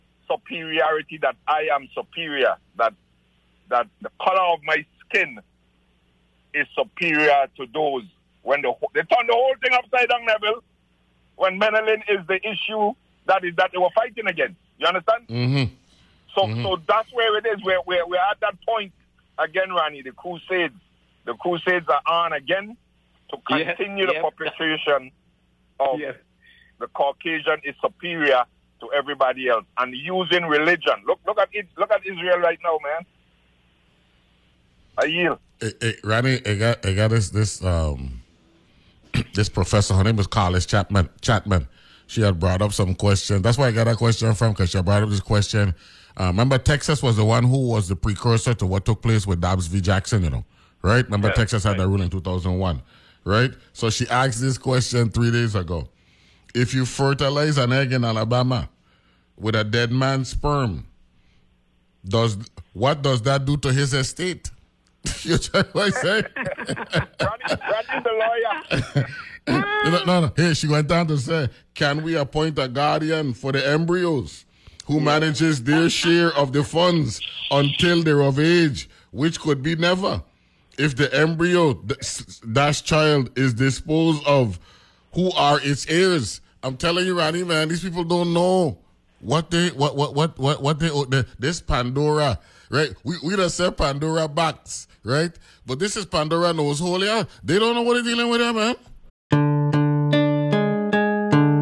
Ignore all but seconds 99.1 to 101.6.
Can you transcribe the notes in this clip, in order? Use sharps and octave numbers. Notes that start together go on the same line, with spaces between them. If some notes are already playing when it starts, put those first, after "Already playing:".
D3
D3
D4
G#3
G#3
D3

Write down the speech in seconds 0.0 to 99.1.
superiority that I am superior, that that the color of my skin is superior to those. When the they turn the whole thing upside down, Neville. When melanin is the issue that is that they were fighting against. You understand? mm-hmm. So, so that's where it is. We're, we're, we're at that point again, Ronnie. The Crusades, the Crusades are on again to Yeah, continue the yeah. perpetration of Yes. the Caucasian is superior to everybody else and using religion. Look, look at it. Look at Israel right now, man. I yield. Hey, hey, Randy, I got, I got this, this, um, this professor. Her name is Carlos Chapman. Chapman. She had brought up some questions. That's where I got that question from because she brought up this question. Uh, remember, Texas was the one who was the precursor to what took place with Dobbs v. Jackson. You know, right? Remember, Yeah, Texas had right. that rule in 2001, right? So she asked this question three days ago. If you fertilize an egg in Alabama with a dead man's sperm, does what does that do to his estate? you try what I say? Randy's the lawyer. no, no, no. Here she went on to say, can we appoint a guardian for the embryos who manages their share of the funds until they're of age, which could be never. If the embryo dash child is disposed of, who are its heirs? I'm telling you, Ronnie, man, these people don't know what they what what what what what they the, this Pandora, right? We we don't said Pandora box, right? But this is Pandora knows hole, yeah. They don't know what they're dealing with, yeah, man.